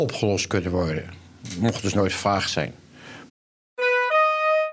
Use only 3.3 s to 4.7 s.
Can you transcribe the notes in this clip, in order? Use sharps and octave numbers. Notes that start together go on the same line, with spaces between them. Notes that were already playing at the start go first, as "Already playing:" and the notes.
B4
D#5